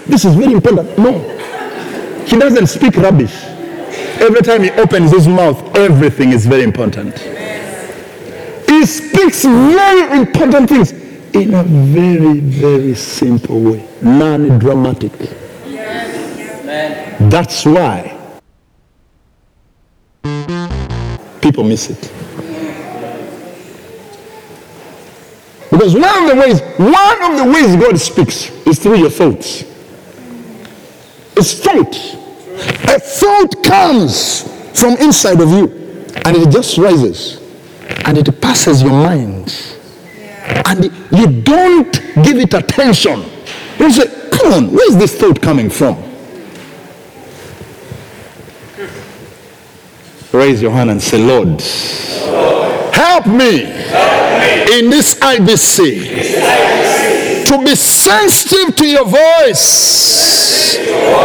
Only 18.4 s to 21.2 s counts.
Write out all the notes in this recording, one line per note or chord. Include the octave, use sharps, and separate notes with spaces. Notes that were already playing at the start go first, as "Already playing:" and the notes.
D3
F3
C2
A#1